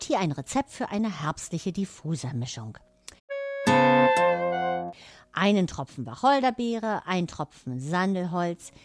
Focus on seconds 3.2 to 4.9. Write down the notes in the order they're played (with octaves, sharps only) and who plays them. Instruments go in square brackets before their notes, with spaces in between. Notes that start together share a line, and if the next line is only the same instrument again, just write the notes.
[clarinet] C#5
[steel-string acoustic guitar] C#3 B3 [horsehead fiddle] C5 [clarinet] A5
[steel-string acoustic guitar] F2
[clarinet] F#5